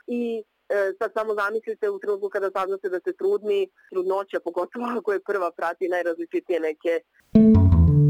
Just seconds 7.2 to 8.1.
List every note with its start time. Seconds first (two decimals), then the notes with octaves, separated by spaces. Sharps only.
7.35 A3
7.54 F#2
7.72 E2
7.87 D3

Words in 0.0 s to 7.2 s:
I E, sad samo zamislite u trenutku kada saznate da se trudni, trudnoća, pogotovo ako je prva prati najrazličitije neke